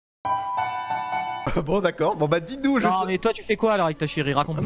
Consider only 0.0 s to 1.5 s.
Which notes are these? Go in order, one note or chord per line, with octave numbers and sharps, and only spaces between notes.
G5 B5
F#5 A5
F#5 A5
F#5 A5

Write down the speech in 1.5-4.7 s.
bon, d'accord. Bon, bah dis-nous. Je... non, mais toi, tu fais quoi alors avec ta chérie? Raconte-moi.